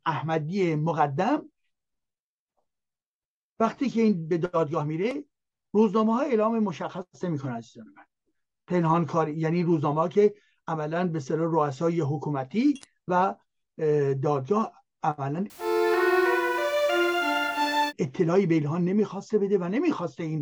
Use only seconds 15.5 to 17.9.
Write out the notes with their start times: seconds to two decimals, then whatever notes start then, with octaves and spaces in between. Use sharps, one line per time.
15.61 F4 A4
15.94 F#4
16.26 B4
16.58 D5
16.90 F4 F5
17.22 D4
17.54 D4 A5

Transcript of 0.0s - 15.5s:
احمدی مقدم وقتی که این به دادگاه میره روزنامه ها اعلام مشخص نمی‌کنن عزیزان من. پنهان کاری یعنی روزنامه ها که عملا به سر رؤسای حکومتی و دادگاه عملا